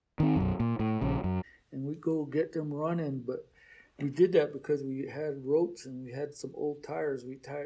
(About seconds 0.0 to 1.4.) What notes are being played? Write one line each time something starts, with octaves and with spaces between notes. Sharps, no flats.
D#3 C4
B1 F#2
A#2
A2
A#1 C#3
F#2